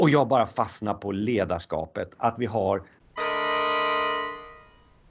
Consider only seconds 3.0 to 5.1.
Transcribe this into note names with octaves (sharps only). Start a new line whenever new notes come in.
D3 A3 A#4 D#5 B5 C6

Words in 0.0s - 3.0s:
Och jag bara fastnade på ledarskapet, att vi har